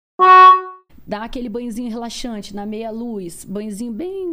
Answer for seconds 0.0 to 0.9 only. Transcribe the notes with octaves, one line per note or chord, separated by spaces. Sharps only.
F#4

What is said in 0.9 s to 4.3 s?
dá aquele banhozinho relaxante na meia luz, banhozinho bem